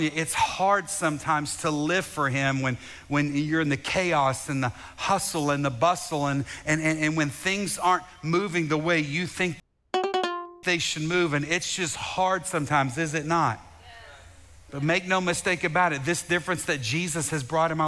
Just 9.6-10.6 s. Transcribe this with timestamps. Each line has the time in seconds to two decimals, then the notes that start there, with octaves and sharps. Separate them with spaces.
9.94 F#4
10.04 G4
10.14 F#4
10.23 F4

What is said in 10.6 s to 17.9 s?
they should move. And it's just hard sometimes, is it not? But make no mistake about it, this difference that Jesus has brought in my